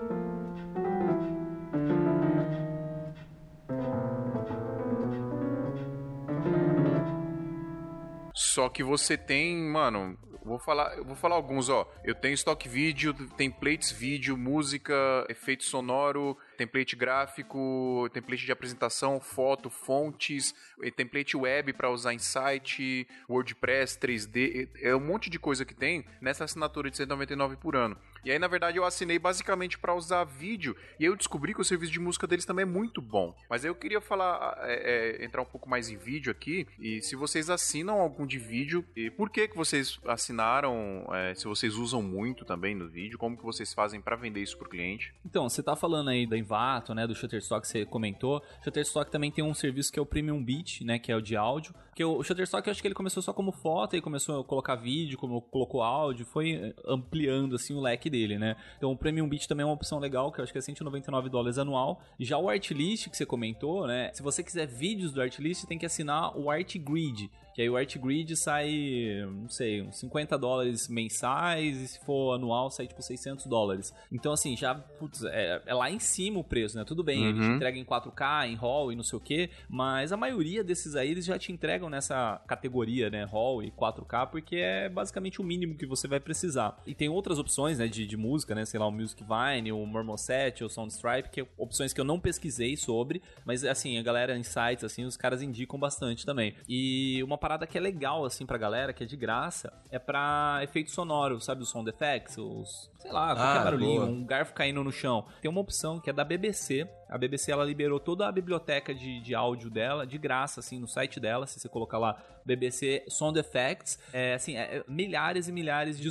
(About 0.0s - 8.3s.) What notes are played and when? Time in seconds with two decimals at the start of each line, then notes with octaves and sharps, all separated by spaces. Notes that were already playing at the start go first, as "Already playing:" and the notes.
Already playing: A3 A#3 A4 A#4
0.10 F3 F4
0.75 F#3 F#4
0.84 G3 G4
0.92 F#3 F#4
1.00 F3 F4
1.08 E3 E4
1.73 D3 D4
1.90 F3 F4
2.06 E3 E4
2.22 D#3 D#4
2.38 D#3 D#4
3.69 C3 C4
3.78 B3
3.84 C3 C4
3.92 A#2 A#3
4.27 A#3
4.34 A2 A3
4.49 A#2 A#3
4.66 C4
4.79 B3
4.90 A#3
5.03 B2 B3
5.31 D4
5.41 C#4
5.53 C4
5.63 C#3 C#4
6.28 D3 D4
6.37 E3 E4
6.45 F3 F4
6.53 D#3 D#4
6.61 D3 D4
6.69 D#3 D#4
6.77 C#3 C#4
6.86 D3 D4
6.93 E3 E4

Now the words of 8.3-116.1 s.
Só que você tem, mano, vou falar, vou falar alguns, ó. Eu tenho stock vídeo, templates vídeo, música, efeito sonoro, template gráfico, template de apresentação, foto, fontes, eh, template web para usar em site, WordPress, 3D, é um monte de coisa que tem nessa assinatura de 199 por ano. E aí, na verdade, eu assinei basicamente para usar vídeo e eu descobri que o serviço de música deles também é muito bom. Mas aí eu queria falar, é, é, entrar um pouco mais em vídeo aqui e se vocês assinam algum de vídeo, e por que que vocês assinaram, é, se vocês usam muito também no vídeo, como que vocês fazem para vender isso pro cliente? Então, você tá falando aí da Envato, né, do Shutterstock que você comentou. Shutterstock também tem um serviço que é o Premium Beat, né, que é o de áudio. Que o Shutterstock eu acho que ele começou só como foto e começou a colocar vídeo, como colocou áudio, foi eh, ampliando assim o leque dele, né? Então o Premium Beat também é uma opção legal, que eu acho que é 199 dólares anual. Já o Artlist que você comentou, né? Se você quiser vídeos do Artlist, tem que assinar o Artgrid. Que aí o Artgrid sai, não sei, uns 50 dólares mensais e se for anual sai tipo 600 dólares. Então assim, já, putz, é, é lá em cima o preço, né? Tudo bem, ele te entrega em 4K, em RAW e não sei o que, mas a maioria desses aí eles já te entregam nessa categoria, né? RAW e 4K, porque é basicamente o mínimo que você vai precisar. E tem outras opções, né, de, de música, né? Sei lá, o Music Vine, o Marmoset, o Soundstripe, que é opções que eu não pesquisei sobre, mas assim, a galera em sites, assim, os caras indicam bastante também. E uma parada que é legal, assim, pra galera, que é de graça, é pra efeito sonoro, sabe? Os sound effects, os. sei lá, qualquer Ah, barulhinho, boa. um garfo caindo no chão. Tem uma opção que é da BBC. A BBC ela liberou toda a biblioteca de, de áudio dela de graça, assim, no site dela. Se você colocar lá BBC Sound Effects, é assim, é, é milhares e milhares de